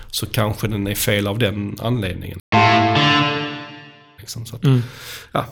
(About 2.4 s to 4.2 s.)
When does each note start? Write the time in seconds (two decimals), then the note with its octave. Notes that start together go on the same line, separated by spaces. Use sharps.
2.53 A2 G4 F5 A5 C6
2.96 D3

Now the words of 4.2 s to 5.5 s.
Liksom. Så att, Mm. ja.